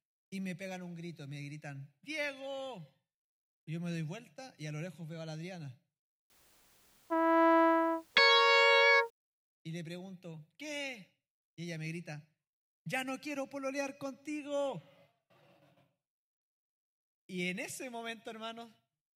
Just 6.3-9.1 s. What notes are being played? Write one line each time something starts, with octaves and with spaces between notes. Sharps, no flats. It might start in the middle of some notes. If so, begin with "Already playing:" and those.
E4
A#4 C#5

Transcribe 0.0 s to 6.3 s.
y me pegan un grito, me gritan, Diego. Yo me doy vuelta y a lo lejos veo a la Adriana.